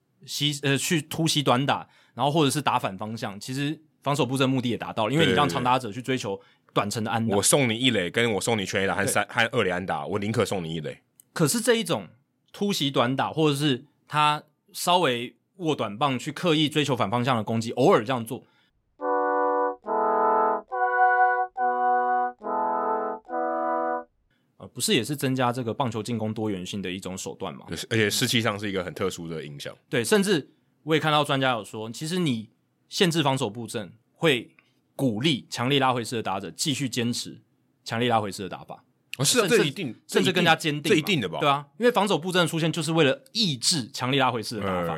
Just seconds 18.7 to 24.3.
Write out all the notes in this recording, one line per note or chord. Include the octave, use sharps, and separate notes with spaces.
D4 F#4 B4
G#3 B3 E4 A4
F#4 B4 F#5
B3 F#4 B4 F#5
G#3 B3 E4 A4
B3 E4 B4 D5 F#5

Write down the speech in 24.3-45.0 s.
呃，不是也是增加这个棒球进攻多元性的一种手段吗？而且士气上是一个很特殊的影响。对，甚至我也看到专家有说，其实你限制防守布阵，会鼓励强力拉回式的打者继续坚持强力拉回式的打法。哦，是啊，这一定，甚至更加坚定，这一定的吧？对啊，因为防守布阵的出现就是为了抑制强力拉回式的打法。